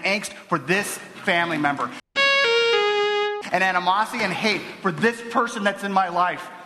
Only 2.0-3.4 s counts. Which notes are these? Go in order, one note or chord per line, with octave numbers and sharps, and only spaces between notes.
C#5
A#4
G#4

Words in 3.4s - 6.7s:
an animosity and hate for this person that's in my life.